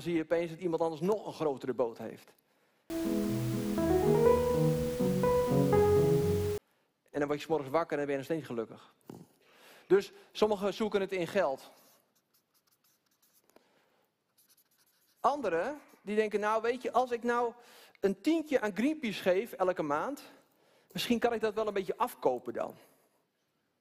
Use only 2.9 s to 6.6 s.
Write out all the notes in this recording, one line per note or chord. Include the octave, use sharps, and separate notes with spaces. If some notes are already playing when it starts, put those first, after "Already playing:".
Already playing: E4
G#3 B3
B2
G#3 B3
D#2 E4
F#4
D#3 A#3 G#4
A#4
D#2 B4
D#3 A#3
C#2
C#3 F#3 B3
C#2 B4
C#3 F#3 B3
F#2 G#4
C#3 E3
F#2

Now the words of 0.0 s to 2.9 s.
zie je opeens dat iemand anders nog een grotere boot heeft.